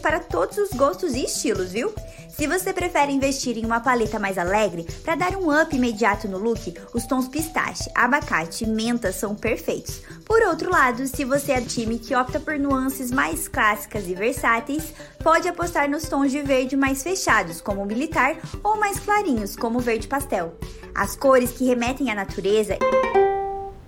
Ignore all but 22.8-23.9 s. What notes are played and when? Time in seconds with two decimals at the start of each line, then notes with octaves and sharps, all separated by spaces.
22.81 C5
22.92 C5
23.03 A#4
23.14 G4